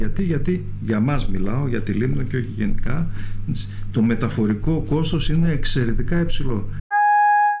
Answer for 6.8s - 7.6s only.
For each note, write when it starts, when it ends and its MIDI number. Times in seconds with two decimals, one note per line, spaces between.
6.92 7.55 80